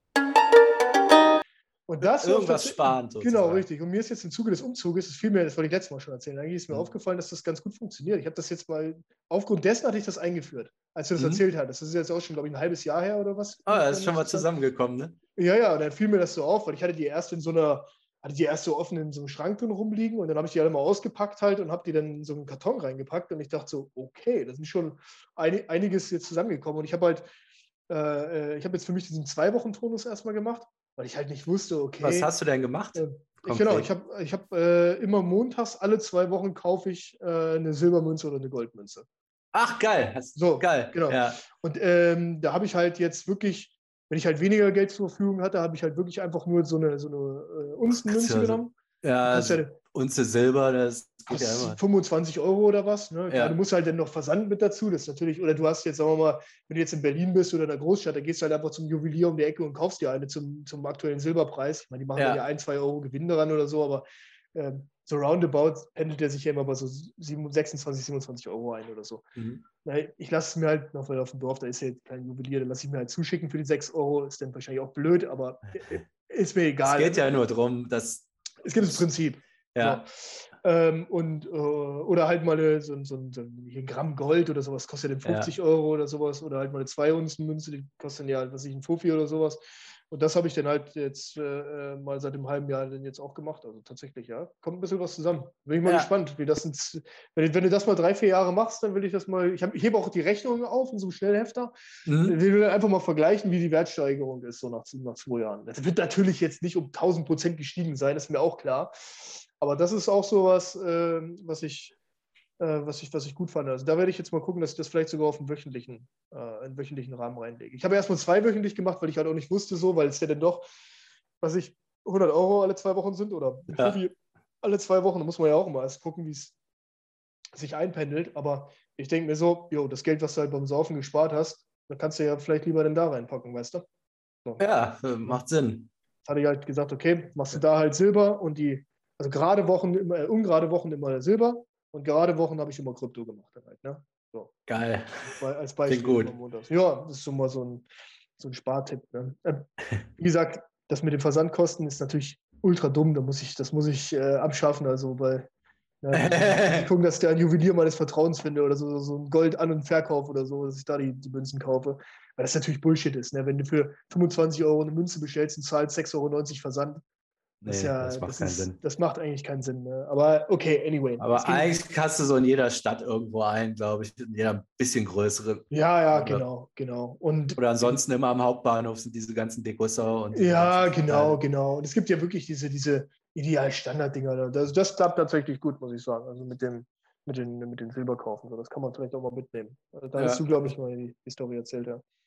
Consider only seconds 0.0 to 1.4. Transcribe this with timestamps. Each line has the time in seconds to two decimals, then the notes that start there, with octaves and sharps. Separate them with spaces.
0.16 C#4
0.36 A5 A#5
0.52 A#4 D5
0.80 B3
0.94 C#4 G4
1.09 F#3 G3 D#4